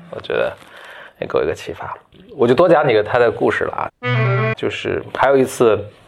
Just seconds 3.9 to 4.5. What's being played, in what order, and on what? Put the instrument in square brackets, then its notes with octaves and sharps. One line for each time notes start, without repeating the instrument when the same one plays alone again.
[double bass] B2 [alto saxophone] B3
[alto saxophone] A3
G3
A3